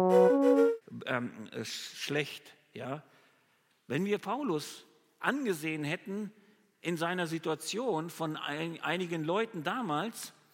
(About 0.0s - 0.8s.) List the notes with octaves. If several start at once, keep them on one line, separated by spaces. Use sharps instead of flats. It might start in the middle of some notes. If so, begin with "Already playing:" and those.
Already playing: F#3
B4
C#4
B4
A#4